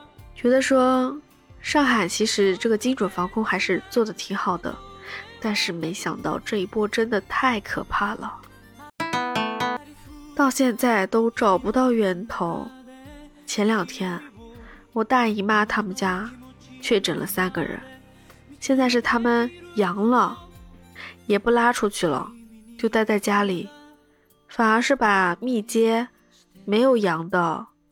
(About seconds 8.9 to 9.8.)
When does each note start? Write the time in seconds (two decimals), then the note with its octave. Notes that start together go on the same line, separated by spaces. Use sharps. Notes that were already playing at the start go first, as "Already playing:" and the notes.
9.00 E4
9.13 B3
9.35 A3
9.60 B3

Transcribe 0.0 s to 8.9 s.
觉得说上海其实这个精准防控还是做的挺好的，但是没想到这一波真的太可怕了，